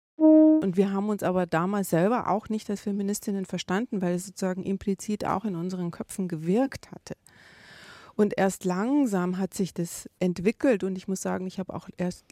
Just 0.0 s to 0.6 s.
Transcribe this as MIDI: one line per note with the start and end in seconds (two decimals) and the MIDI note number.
0.20 0.57 63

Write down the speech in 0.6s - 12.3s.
Und wir haben uns aber damals selber auch nicht als Feministinnen verstanden, weil es sozusagen implizit auch in unseren Köpfen gewirkt hatte. Und erst langsam hat sich das entwickelt und ich muss sagen, ich habe auch erst